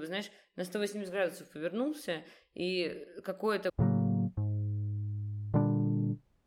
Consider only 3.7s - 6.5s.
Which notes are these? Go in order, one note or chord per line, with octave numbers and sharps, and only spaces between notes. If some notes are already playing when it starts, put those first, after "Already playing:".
A2 C#3 F#3 A#3
G#2
A#2 D3 G3 D4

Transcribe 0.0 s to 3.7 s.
бы, знаешь, на 180 градусов повернулся, и какое-то